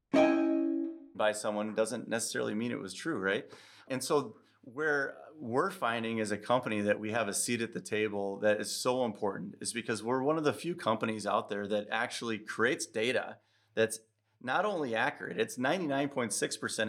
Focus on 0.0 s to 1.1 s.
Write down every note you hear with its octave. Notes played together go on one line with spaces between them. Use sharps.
C#4 E4 D#5 G5 G#5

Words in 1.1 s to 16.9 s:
by someone doesn't necessarily mean it was true, right? And so where we're finding as a company that we have a seat at the table that is so important is because we're one of the few companies out there that actually creates data that's not only accurate, it's 99.6%